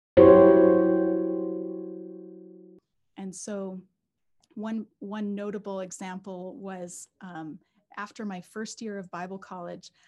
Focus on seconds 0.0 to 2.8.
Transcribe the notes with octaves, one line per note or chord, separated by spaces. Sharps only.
F#3 E4 F#4 G4 C5 C#5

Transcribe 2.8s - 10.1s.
And so, one one notable example was um, after my first year of Bible college,